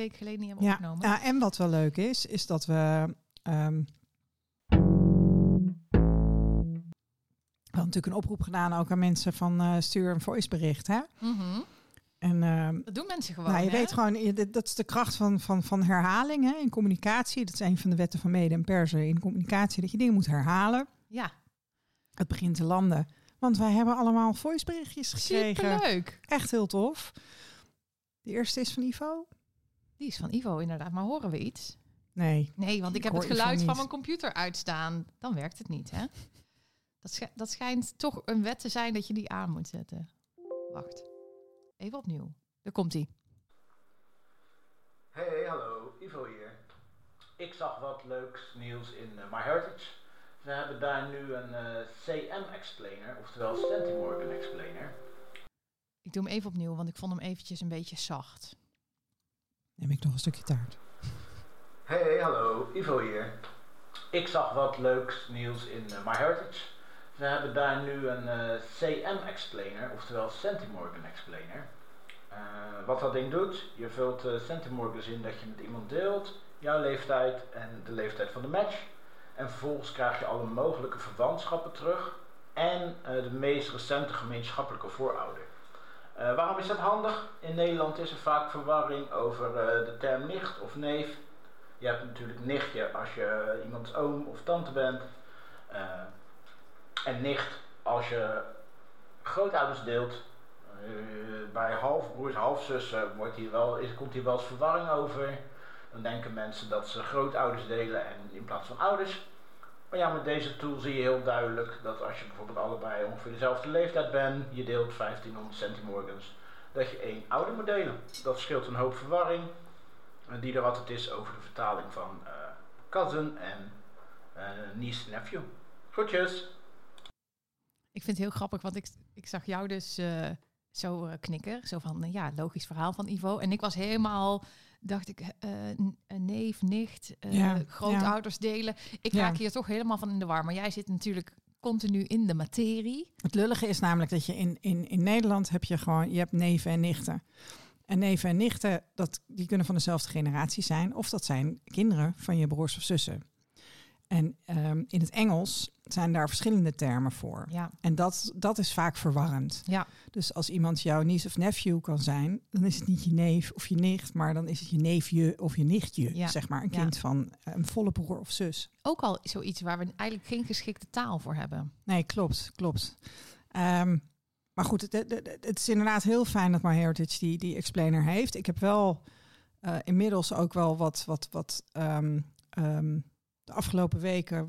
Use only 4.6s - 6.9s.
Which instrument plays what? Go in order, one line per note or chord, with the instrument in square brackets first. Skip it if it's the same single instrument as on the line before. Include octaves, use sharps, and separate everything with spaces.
[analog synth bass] F#1 [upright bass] E3 F#3
[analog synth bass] A1 [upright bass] E3